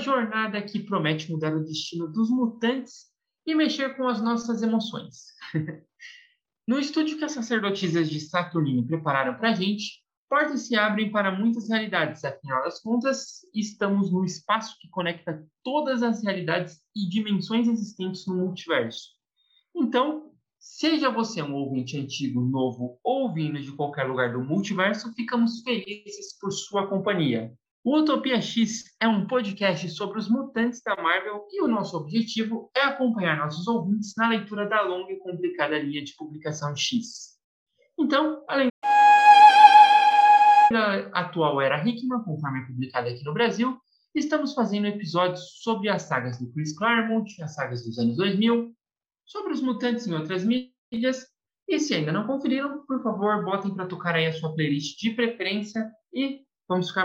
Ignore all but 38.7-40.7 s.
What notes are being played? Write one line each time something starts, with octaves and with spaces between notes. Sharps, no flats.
G#5
G#5